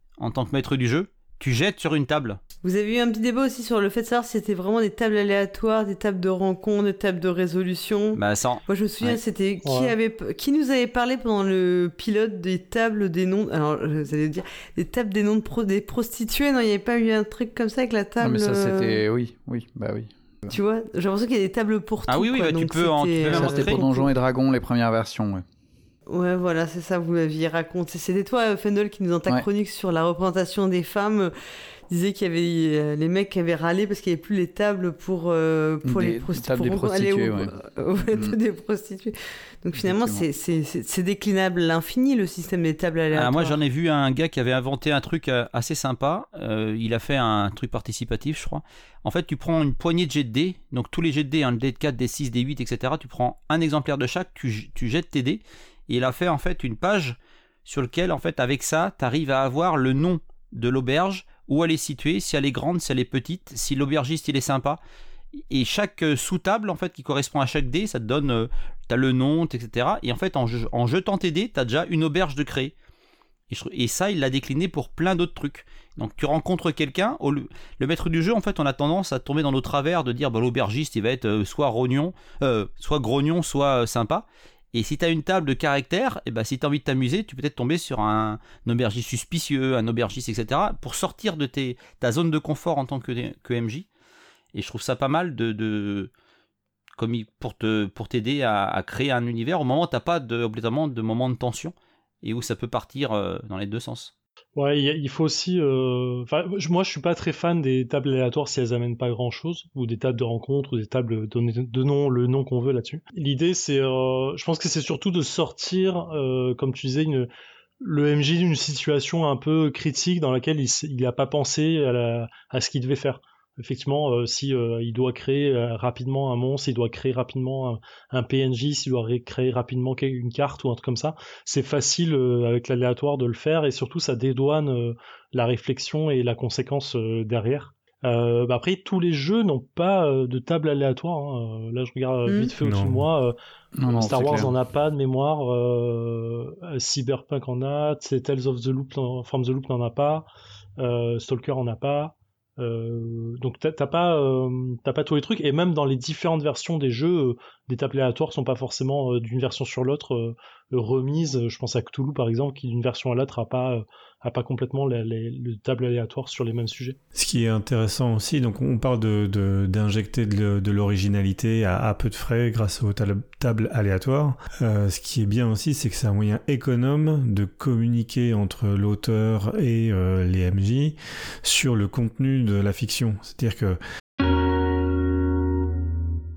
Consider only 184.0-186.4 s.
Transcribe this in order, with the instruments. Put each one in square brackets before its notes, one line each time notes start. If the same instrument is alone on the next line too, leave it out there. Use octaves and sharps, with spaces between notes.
[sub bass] E2 [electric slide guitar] C#4 F#4 A#4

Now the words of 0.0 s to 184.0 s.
en tant que maître du jeu, tu jettes sur une table. Vous avez eu un petit débat aussi sur le fait de savoir si c'était vraiment des tables aléatoires, des tables de rencontre, des tables de résolution. Bah, sans, Moi, je me souviens, Ouais. c'était qui Ouais. avait, qui nous avait parlé pendant le pilote des tables des noms. Alors, vous allez dire des tables des noms de pro- des prostituées. Non, il n'y avait pas eu un truc comme ça avec la Non, table. mais ça, euh, c'était. Oui, oui, bah oui. Tu vois, j'ai l'impression qu'il y a des tables pour Ah tout. oui, oui, quoi, bah, tu donc peux en- tu c'était, peux Ça, c'était pour Donjons et Dragons, les premières versions, ouais. Ouais, voilà, c'est ça, vous l'aviez raconté. C'était toi, Fendel, qui nous dans ta Ouais. chronique sur la représentation des femmes euh, disait qu'il y avait euh, les mecs qui avaient râlé parce qu'il n'y avait plus les tables pour, euh, pour Des- les des prostituées. des pour aller au- prostituées, ouais. Mm. des prostituées. Donc finalement, c'est- c'est c'est- c'est déclinable à l'infini, le système des tables aléatoires. Ah, moi, j'en ai vu un gars qui avait inventé un truc euh, assez sympa. Euh, il a fait un truc participatif, je crois. En fait, tu prends une poignée de jets de dés, donc tous les jets de dés, un dé de 4, des 6, des 8, etc. Tu prends un exemplaire de chaque, tu, tu jettes tes dés, et il a fait en fait une page sur lequel, en fait, avec ça, tu arrives à avoir le nom de l'auberge, où elle est située, si elle est grande, si elle est petite, si l'aubergiste il est sympa. Et chaque euh, sous-table, en fait, qui correspond à chaque dé, ça te donne, euh, t'as le nom, etc. Et en fait, en, je- en jetant tes dés, t'as déjà une auberge de créer. Et, ça, il l'a décliné pour plein d'autres trucs. Donc tu rencontres quelqu'un, le maître du jeu, en fait, on a tendance à tomber dans nos travers de dire bah, l'aubergiste, il va être euh, soit soit grognon, soit sympa. Et si t'as une table de caractère, et ben si t'as envie de t'amuser, tu peux peut-être tomber sur un, aubergiste suspicieux, un aubergiste, etc. pour sortir de ta zone de confort en tant que, que MJ. Et je trouve ça pas mal de, de comme pour te pour t'aider à, à créer un univers au moment où t'as pas de, obligatoirement de moment de tension. et où ça peut partir euh, dans les deux sens. Ouais, il faut aussi. euh, Enfin, moi, je suis pas très fan des tables aléatoires si elles amènent pas grand chose, ou des tables de rencontre, ou des tables de nom, le nom qu'on veut là-dessus. L'idée, c'est, euh, je pense que c'est surtout de sortir, euh, comme tu disais, une, le MJ d'une situation un peu critique dans laquelle il, s- il pas pensé à, la, à ce qu'il devait faire. Effectivement, euh, si euh, il doit créer euh, rapidement un monstre, il doit créer rapidement un, un PNJ, s'il doit ré- créer rapidement une carte ou un truc comme ça, c'est facile euh, avec l'aléatoire de le faire et surtout ça dédouane euh, la réflexion et la conséquence euh, derrière. Euh, bah après, tous les jeux n'ont pas euh, de table aléatoire. hein. Là, je regarde euh, Mm. vite fait au-dessus de moi. euh, Non, non, Star Wars clair. en a pas de mémoire. Euh, Cyberpunk en a. c'est Tales of the Loop, From the Loop n'en a pas. Euh, Stalker en a pas. Euh, donc t'as pas euh, t'as pas tous les trucs et même dans les différentes versions des jeux, euh, des tables aléatoires sont pas forcément euh, d'une version sur l'autre euh, remises. Je pense à Cthulhu par exemple qui d'une version à l'autre a pas pas complètement les, les, les tables aléatoires sur les mêmes sujets. Ce qui est intéressant aussi, donc on parle de de- d'injecter de, le- de l'originalité à, à peu de frais grâce aux tab- tables aléatoires. Euh, ce qui est bien aussi, c'est que c'est un moyen économe de communiquer entre l'auteur et euh, les MJ sur le contenu de la fiction. C'est-à-dire que